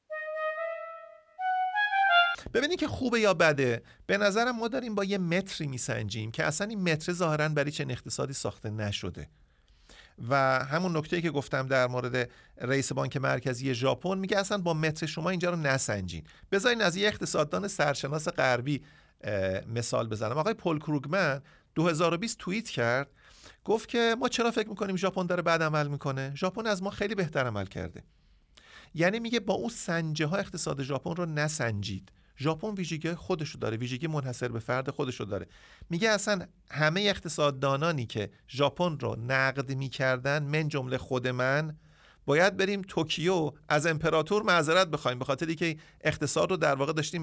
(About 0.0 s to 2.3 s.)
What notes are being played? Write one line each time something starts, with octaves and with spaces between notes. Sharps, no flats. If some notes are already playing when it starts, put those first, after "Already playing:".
D#5
D#5
E5
F#5
G#5
G5
F5